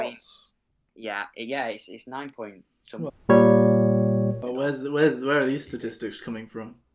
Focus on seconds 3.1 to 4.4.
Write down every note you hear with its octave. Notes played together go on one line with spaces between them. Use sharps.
A#2 G3 C#5